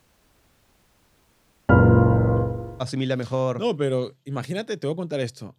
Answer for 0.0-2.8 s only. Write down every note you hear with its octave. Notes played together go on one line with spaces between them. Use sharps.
F#1 C#2 A#2 B5 F6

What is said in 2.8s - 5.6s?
asimila mejor. no, pero imagínate, te voy a contar esto.